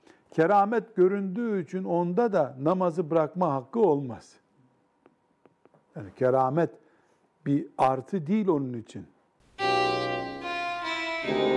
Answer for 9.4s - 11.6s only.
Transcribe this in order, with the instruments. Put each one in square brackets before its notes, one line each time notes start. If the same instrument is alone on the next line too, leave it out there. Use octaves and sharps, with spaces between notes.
[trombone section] B1 B2 G#3 C#4 F4 [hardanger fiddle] G4
[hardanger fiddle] F4
E4
[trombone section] D2 C3 D#3 G#3 [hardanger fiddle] D#4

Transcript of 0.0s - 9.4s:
Keramet göründüğü için onda da namazı bırakma hakkı olmaz. Yani keramet bir artı değil onun için.